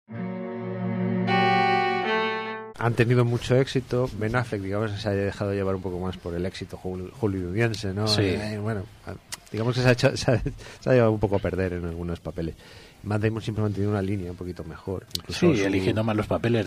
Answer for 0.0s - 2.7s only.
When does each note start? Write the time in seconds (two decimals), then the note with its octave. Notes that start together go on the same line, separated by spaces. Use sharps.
0.10 A#2 F#3
1.27 F#4 G4
2.05 A3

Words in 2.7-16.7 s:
han tenido mucho éxito. Ben Affleck, digamos, se ha dejado llevar un poco más por el éxito hol- hollywoodiense, ¿no? Sí. Eh, bueno, ah, digamos que se ha, hecho- se, ha, se ha llevado un poco a perder en algunos papeles. Matt Damon siempre ha mantenido una línea un poquito mejor. Sí, su- eligiendo más los papeles.